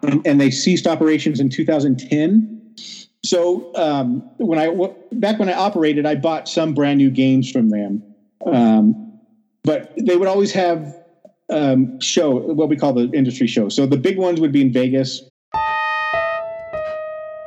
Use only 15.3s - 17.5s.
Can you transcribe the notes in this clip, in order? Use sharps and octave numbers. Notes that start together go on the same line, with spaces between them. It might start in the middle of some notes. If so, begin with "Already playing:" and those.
D#5 A5
E5
D#5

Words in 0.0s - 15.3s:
and, and they ceased operations in 2010. So um, when I w- back when I operated, I bought some brand new games from them, um, but they would always have um, show what we call the industry show. So the big ones would be in Vegas,